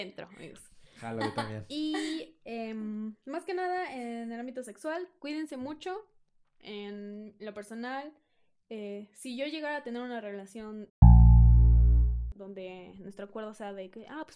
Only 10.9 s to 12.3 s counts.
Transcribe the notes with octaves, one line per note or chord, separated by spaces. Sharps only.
A#1